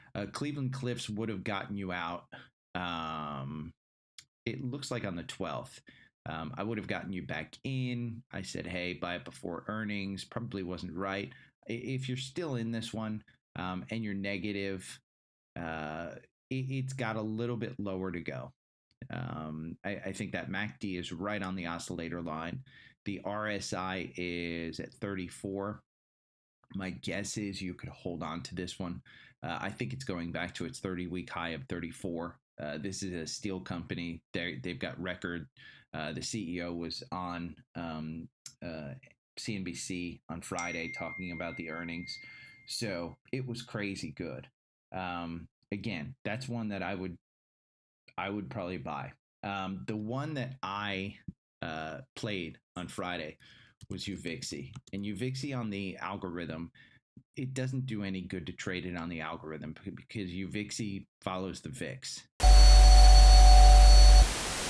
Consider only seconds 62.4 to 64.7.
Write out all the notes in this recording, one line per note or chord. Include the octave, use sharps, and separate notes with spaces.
G1 F#5